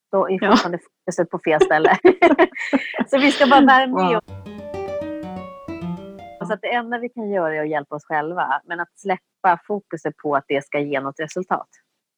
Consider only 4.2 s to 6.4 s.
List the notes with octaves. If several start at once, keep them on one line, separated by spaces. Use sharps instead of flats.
G2
G#3
D4
G4
D5
D#4
F#3
C#5
E4
F3
G3
F5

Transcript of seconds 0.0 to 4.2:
Då är fortfarande ja. fokuset på fel ställe. så vi ska bara bära med wow.